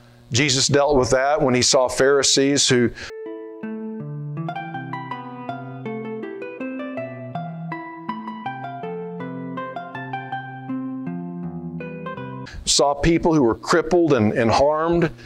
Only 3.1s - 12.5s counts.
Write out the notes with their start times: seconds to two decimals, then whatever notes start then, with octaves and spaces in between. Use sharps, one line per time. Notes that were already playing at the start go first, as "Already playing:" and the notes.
Already playing: A4
3.26 E4
3.63 A3
4.00 D3
4.37 E3
4.49 F5
4.56 G5
4.74 C3 G5
4.93 B5
5.11 B3 B5
5.49 C3 F5
5.86 A3 A4
6.05 A4
6.23 E4 G4
6.42 B4
6.60 C4 C5
6.79 D5
6.97 B2 E5
7.35 E3 F5
7.72 E4 B5
8.08 A3 B5
8.27 B5
8.45 C3 G5
8.64 F5
8.83 F3 A4
9.20 C3 B4
9.57 C4 C5
9.76 F5
9.94 C3 A5
10.13 G5
10.32 C3 G5
10.69 C4
11.07 F3
11.43 E2
11.80 G3 B4
12.06 C5
12.17 C3 B4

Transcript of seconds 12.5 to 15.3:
saw people who were crippled and, and harmed